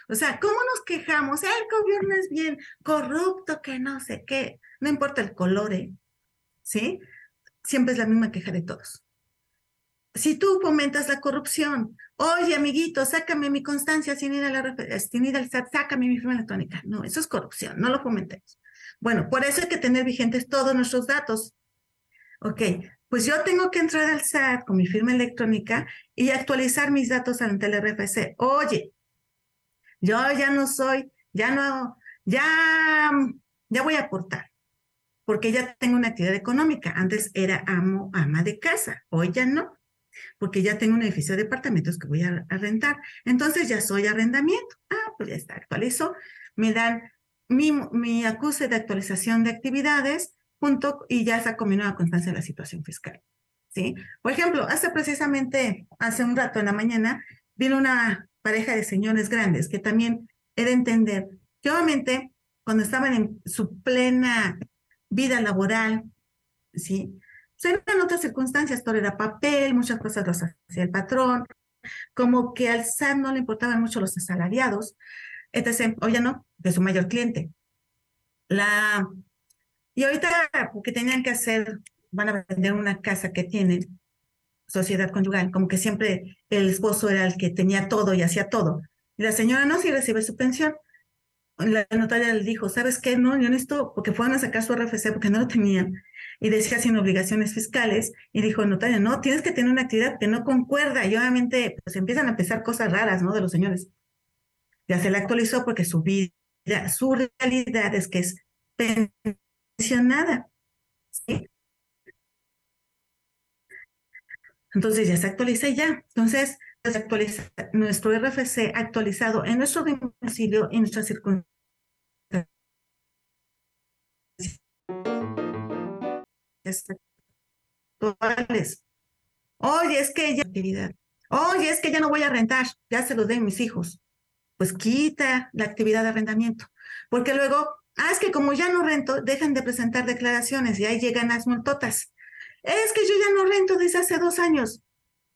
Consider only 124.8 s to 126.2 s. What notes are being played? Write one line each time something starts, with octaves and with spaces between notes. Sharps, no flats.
F#3
A#3 D4 F#4 A#4
A2
F3 A#3 D#4
A2
F3 A#3 D#4
G3
B3 D4 F#4